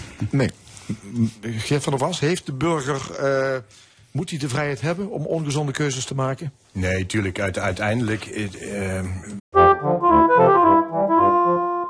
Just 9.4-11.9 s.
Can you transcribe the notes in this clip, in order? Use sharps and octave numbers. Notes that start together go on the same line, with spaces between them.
F2 G4
D3 F3
F4
D2 E4
B4
C3 F3 A4
G4
F4
G2 E4
E3 G3
E4
G2 F4
F3